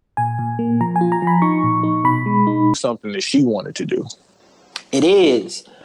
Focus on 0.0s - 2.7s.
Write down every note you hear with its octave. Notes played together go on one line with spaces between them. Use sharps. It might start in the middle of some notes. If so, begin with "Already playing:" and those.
A#2 G#5
A#2
A#3
F3 A#5
G#5
F4
A#5
F3 B5
D#4 C#6
A#2
D#4
B2 B5
G#3
D#4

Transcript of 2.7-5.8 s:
something that she wanted to do. It is.